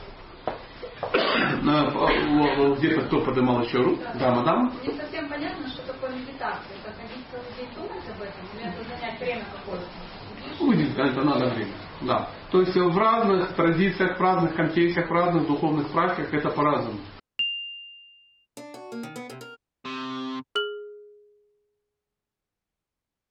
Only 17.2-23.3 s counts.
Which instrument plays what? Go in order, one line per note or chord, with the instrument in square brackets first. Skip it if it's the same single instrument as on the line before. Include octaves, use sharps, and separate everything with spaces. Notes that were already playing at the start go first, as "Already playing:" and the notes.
[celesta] F7
[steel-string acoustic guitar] D4
F#4
A#3
D#3
B3
C3
A#4
[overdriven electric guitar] C3
[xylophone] G#4 F6 F#7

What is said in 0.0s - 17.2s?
В- в- Где-то кто поднимал еще руку? Да, мадам? Не совсем понятно, что такое медитация. Это ходить целый день думать об этом? Или это занять время какое-то? Будет, это надо время. Да. То есть в разных традициях, в разных конфессиях, в разных духовных практиках это по-разному.